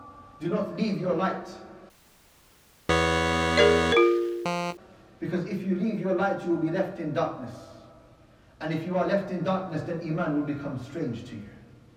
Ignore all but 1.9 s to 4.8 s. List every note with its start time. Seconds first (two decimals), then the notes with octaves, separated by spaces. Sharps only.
2.89 E2 B3 C#5
3.57 G#4 A#4 D5
3.92 F4 A#4
4.45 F3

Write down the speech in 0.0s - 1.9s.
Do not leave your light,